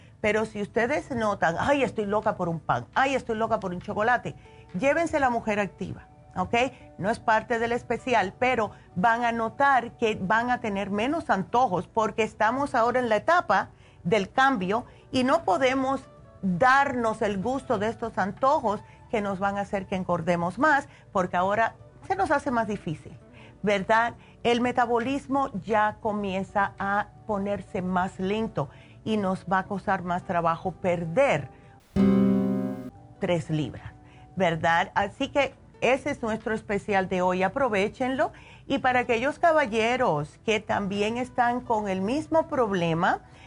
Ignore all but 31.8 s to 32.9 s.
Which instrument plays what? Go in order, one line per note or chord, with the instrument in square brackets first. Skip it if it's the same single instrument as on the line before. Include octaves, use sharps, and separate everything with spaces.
[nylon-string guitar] B2 C4 [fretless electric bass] G3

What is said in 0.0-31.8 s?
Pero si ustedes notan, ay, estoy loca por un pan, ay, estoy loca por un chocolate, llévense la mujer activa. ¿Ok? No es parte del especial, pero van a notar que van a tener menos antojos porque estamos ahora en la etapa del cambio y no podemos darnos el gusto de estos antojos que nos van a hacer que engordemos más porque ahora se nos hace más difícil, ¿verdad? El metabolismo ya comienza a ponerse más lento y nos va a costar más trabajo perder